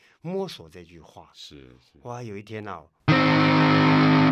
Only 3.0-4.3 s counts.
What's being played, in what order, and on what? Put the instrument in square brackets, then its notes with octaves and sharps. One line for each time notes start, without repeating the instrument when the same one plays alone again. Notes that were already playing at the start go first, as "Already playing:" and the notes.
[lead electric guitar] D#3 C4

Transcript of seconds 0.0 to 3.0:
摸索这句话。是是。哇，有一天呢。